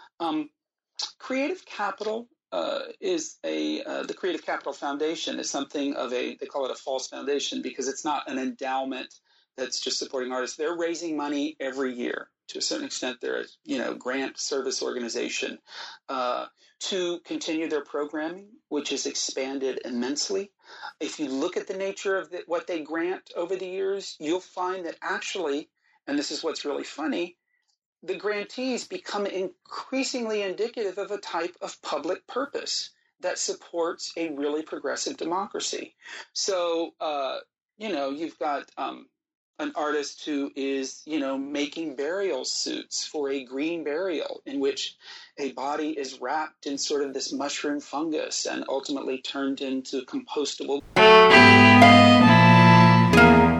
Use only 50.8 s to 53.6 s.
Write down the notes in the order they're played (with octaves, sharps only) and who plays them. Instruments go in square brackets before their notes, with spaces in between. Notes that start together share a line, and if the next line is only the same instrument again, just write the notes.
[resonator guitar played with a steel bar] F#3 [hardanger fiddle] A3
[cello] G#2 B3 [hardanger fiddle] E4 G4
[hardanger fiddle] D#5 [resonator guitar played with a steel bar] F5
[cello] A#2 F3 [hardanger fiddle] E4 A5
[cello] E2 [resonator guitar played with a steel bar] A#3 G#4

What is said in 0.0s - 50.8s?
Um, Creative Capital uh, is a uh, the Creative Capital Foundation is something of a they call it a false foundation because it's not an endowment that's just supporting artists. They're raising money every year to a certain extent. They're a you know grant service organization uh, to continue their programming, which has expanded immensely. If you look at the nature of the, what they grant over the years, you'll find that actually, and this is what's really funny, the grantees become increasingly indicative of a type of public purpose that supports a really progressive democracy. So, uh, you know, you've got um, an artist who is, you know, making burial suits for a green burial in which a body is wrapped in sort of this mushroom fungus and ultimately turned into compostable